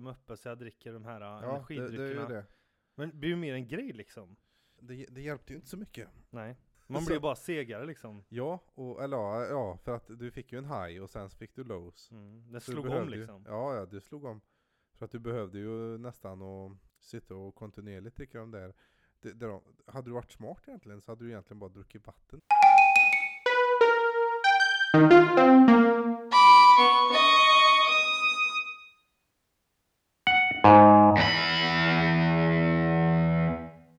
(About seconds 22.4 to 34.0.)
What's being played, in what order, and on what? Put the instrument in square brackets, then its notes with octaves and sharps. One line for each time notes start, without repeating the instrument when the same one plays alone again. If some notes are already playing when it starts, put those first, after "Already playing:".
[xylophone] G#5
G5
D#7
D#7
C#7
[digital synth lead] B4
A#4
G5
G6
D#3
F4
C4
A#3
[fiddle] B5 D6
B3 C#6
D#5 C#6
D#6
[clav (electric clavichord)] F#5
G#2
[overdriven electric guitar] E2 B5